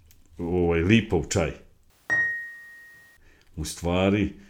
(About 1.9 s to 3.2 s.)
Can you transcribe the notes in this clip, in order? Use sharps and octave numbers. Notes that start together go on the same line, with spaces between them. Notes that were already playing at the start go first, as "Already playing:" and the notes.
A#6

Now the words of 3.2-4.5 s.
u stvari